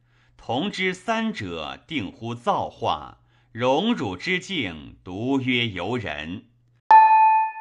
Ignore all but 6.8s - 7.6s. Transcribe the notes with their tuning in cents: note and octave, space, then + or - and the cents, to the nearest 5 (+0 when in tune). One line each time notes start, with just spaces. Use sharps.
A5 -5